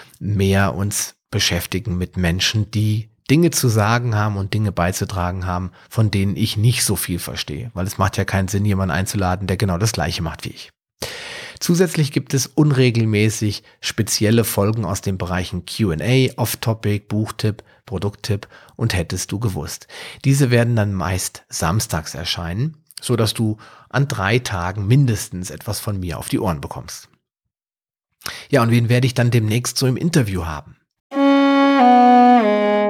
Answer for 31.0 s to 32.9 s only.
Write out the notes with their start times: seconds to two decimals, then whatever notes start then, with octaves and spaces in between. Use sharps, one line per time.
31.15 C#4
31.80 B3
32.43 G#3